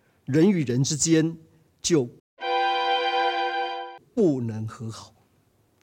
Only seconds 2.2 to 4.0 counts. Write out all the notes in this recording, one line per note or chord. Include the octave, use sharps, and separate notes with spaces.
F4 B4 G5 G6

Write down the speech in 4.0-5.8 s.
不能和好。